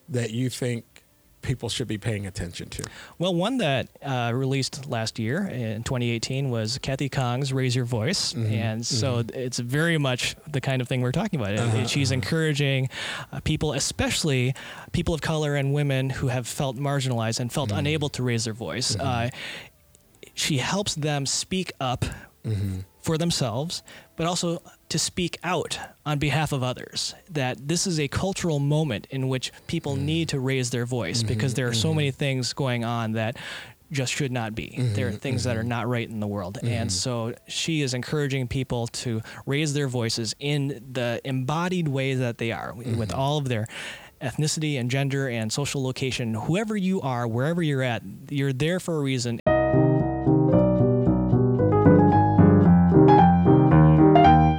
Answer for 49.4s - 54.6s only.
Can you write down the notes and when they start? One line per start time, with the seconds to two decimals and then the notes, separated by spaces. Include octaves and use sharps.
49.46 C2 D#5
49.73 C3 D#3
50.00 C2
50.26 C3 D#3
50.48 C5
50.53 B1 D5
50.79 B2 G3
51.06 B1
51.32 B2 G3
51.59 G#1 B4
51.72 G#4
51.85 G2 D3 F3 G#3 B4
51.99 G#5
52.12 G#1 G#5
52.38 G2 D3 F3 G#3
52.65 F2
52.92 C3 D#3 G3
53.08 G#5
53.18 F2 G5
53.45 C3 D#3 G3
53.71 D#2
53.98 D#3 G3
54.15 F5
54.24 D#2 G5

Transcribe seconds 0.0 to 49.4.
that you think people should be paying attention to? Well, one that uh, released last year in 2018 was Kathy Khang's "Raise Your Voice," and so it's very much the kind of thing we're talking about. And She's encouraging uh, people, especially people of color and women who have felt marginalized and felt unable to raise their voice. Uh, she helps them speak up Mm-hmm. for themselves, but also to speak out on behalf of others. That this is a cultural moment in which people mm. need to raise their voice mm-hmm. because there are so mm-hmm. many things going on that just should not be. There are things that are not right in the world. And so she is encouraging people to raise their voices in the embodied way that they are, with all of their ethnicity and gender and social location, whoever you are, wherever you're at, you're there for a reason,